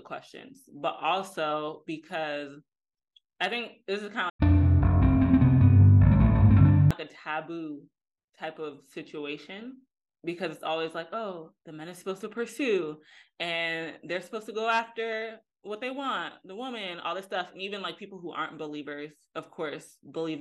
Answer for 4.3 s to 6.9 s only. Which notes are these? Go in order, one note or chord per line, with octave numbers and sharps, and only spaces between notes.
F2 D4
C3
F1
F1 C4
F2 C4
C4
C3 B3
G2 B3
D3
A1
G3
A1 A3
G2 A3
C4
D3
D4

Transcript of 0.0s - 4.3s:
questions, but also because I think this is kind